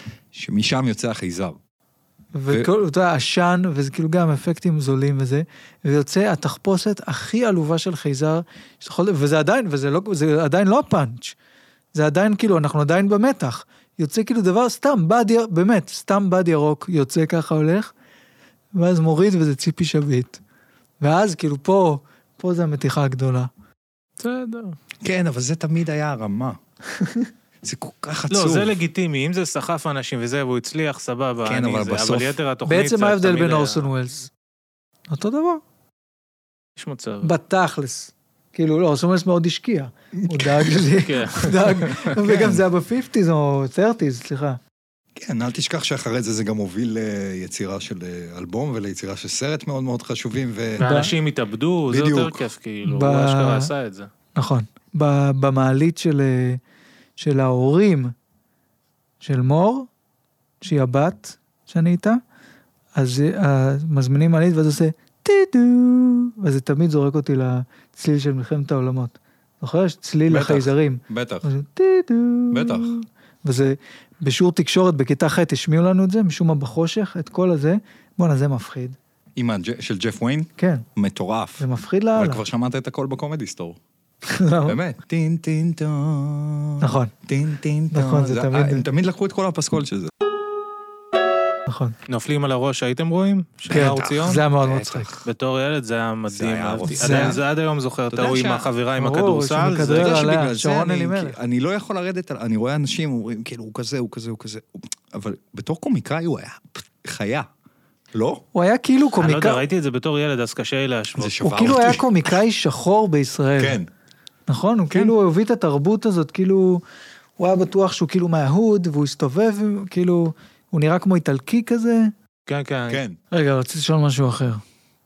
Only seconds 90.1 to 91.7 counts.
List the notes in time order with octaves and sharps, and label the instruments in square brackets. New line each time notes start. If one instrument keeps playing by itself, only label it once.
[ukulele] G#4
[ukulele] F#4 C#5 [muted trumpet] E5